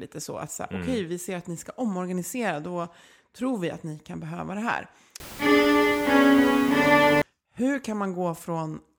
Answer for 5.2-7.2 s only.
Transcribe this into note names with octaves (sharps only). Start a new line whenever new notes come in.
D4 G#4
G#4
B3 C#4
B3 C#4
D3 D4
D3